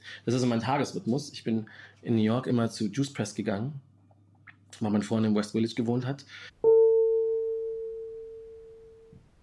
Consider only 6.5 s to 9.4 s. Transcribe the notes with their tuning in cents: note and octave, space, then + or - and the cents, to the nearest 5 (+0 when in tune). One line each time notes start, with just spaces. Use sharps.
A4 +35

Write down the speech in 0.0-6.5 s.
das ist so mein Tagesrhythmus. Ich bin in New York immer zu Juice Press gegangen, weil mein Freund in West Village gewohnt hat.